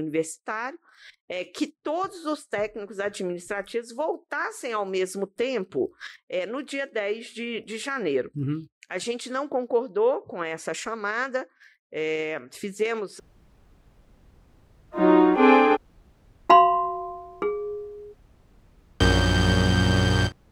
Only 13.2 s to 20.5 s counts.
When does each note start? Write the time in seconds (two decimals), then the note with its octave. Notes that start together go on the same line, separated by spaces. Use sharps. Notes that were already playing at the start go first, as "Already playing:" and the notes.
14.94 F#3 D#4 F4
15.37 C4 D4 G#4 A4 G5 G#5
16.50 F#4 F5 B5 C6
17.42 G#4
19.00 A#1 F#2 G6